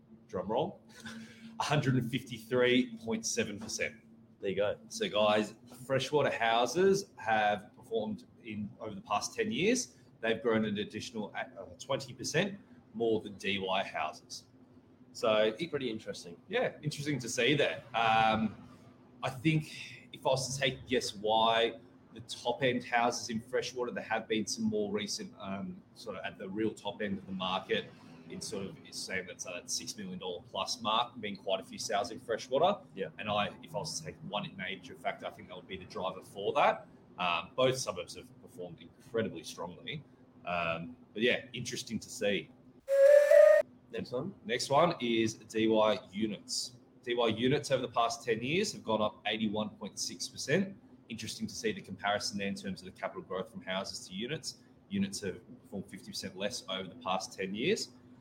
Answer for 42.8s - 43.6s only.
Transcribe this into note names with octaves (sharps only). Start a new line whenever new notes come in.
C#5
D5
E5
D#5